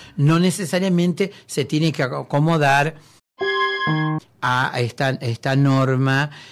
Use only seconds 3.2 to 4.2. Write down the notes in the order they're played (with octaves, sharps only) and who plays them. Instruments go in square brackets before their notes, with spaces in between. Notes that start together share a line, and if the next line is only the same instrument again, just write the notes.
[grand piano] G4 [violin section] C6 G#6
[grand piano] D#3